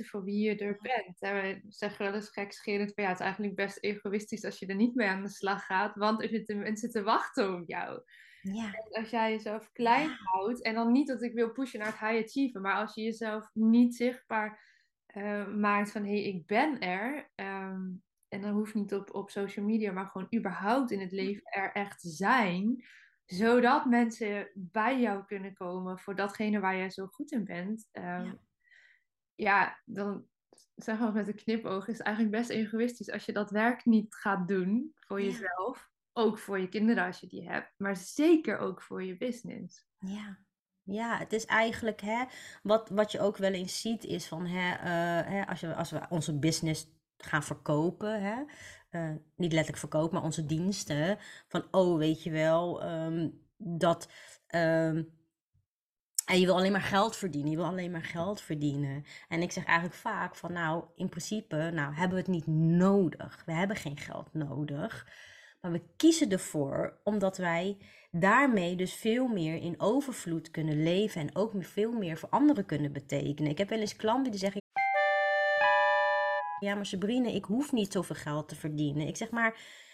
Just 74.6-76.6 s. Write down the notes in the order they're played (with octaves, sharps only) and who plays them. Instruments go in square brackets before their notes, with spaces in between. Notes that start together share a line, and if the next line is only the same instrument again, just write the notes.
[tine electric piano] G5 C7
[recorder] D5
[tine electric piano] G#5 B5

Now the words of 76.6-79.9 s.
Ja, maar Sabrine, ik hoef niet zoveel geld te verdienen. Ik zeg maar.